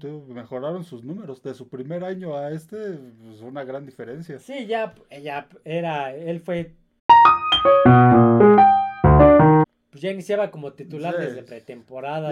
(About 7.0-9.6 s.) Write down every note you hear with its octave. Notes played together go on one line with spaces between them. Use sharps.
A#5
D#6
G7
C#5
B2
A#2
G#3
G5
D2
D4
D#3